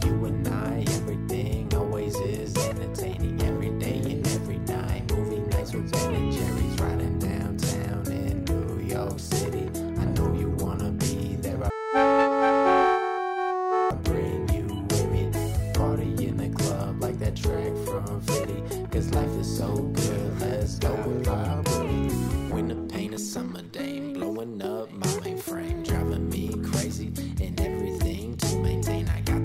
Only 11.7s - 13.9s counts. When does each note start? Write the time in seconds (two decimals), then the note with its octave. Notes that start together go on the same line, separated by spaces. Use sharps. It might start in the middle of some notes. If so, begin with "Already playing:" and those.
Already playing: A4
11.95 C#4 G5
12.18 A5
12.30 A4
12.42 G5
12.65 F#4 G5
13.01 F#4
13.36 F#4
13.71 A4